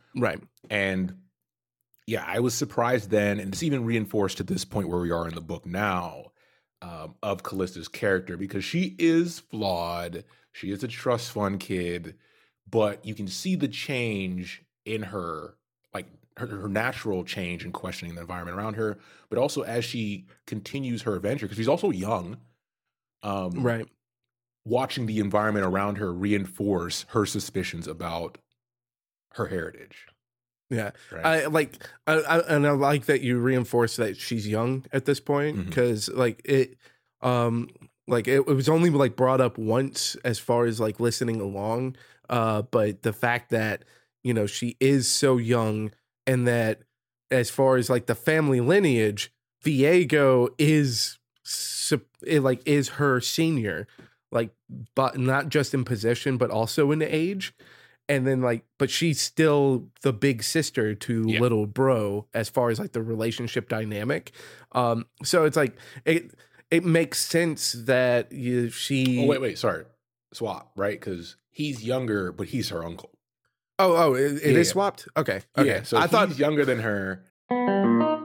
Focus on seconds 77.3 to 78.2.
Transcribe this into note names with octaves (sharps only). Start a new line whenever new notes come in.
B3
G3
A#2
D#4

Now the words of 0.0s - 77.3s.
Right. And yeah i was surprised then and it's even reinforced to this point where we are in the book now um, of kalista's character because she is flawed she is a trust fund kid but you can see the change in her her, her natural change in questioning the environment around her, but also as she continues her adventure, because she's also young. Um, right. watching the environment around her reinforce her suspicions about her heritage. Yeah, Right. I like, I, I, and I like that you reinforce that she's young at this point because, like, it, um, like it, it was only like brought up once as far as like listening along, uh, but the fact that you know she is so young and that as far as like the family lineage, Viego is like is her senior, like, but not just in position but also in age and then like but she's still the big sister to Yeah. little bro as far as like the relationship dynamic um so it's like it it makes sense that you, she oh wait, wait, sorry, swap, right? Because he's younger, but he's her uncle. Oh oh it, it is Yeah, yeah. swapped okay okay Yeah, so i he's thought younger than her.